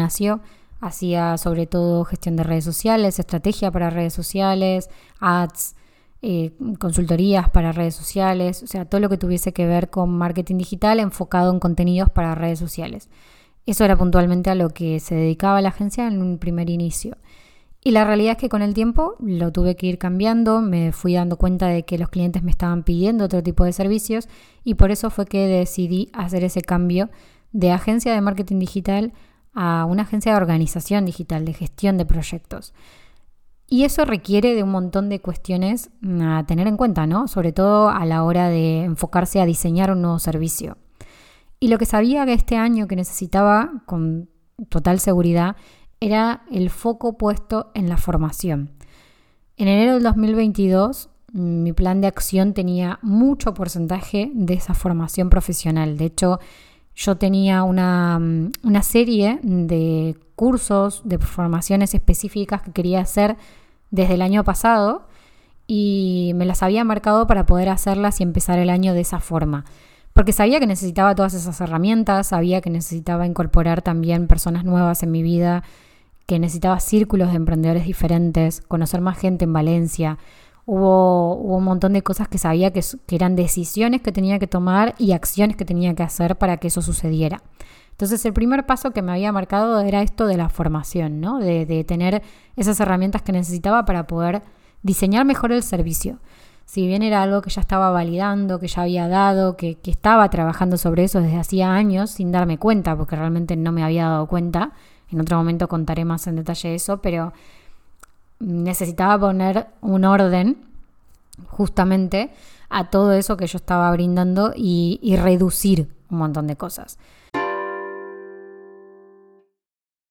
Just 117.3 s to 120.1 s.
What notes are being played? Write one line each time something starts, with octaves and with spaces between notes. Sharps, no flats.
G3 D4 F4 B4 F5